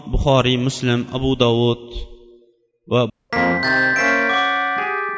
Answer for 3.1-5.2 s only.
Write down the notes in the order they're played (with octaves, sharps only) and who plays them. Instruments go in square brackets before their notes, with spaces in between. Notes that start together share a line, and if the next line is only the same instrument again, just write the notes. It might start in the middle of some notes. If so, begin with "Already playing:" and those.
[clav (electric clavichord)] F2 A#3 [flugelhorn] C5 [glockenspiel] B6
[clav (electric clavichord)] C3 D#3 [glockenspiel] G6 A6
[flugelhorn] A#3 [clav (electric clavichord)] C#4 C5 E5 [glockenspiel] B6 D7
[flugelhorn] F#5 [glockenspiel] D6
[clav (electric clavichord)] G4 G#4